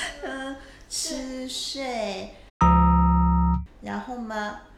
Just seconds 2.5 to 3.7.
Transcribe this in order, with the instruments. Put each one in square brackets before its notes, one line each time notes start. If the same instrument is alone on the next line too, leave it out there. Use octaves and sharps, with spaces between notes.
[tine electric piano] C#2 F3 A#5 D#6 E6